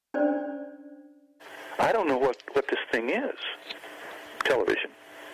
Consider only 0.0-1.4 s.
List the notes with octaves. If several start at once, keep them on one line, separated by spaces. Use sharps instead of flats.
C#4 D4 C5 D5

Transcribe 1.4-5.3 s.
I don't know what what this thing is, television,